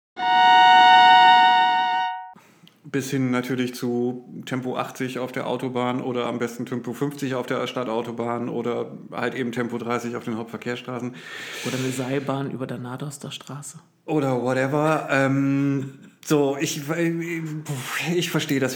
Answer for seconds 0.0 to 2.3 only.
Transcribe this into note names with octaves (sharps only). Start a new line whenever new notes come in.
F#5 A#5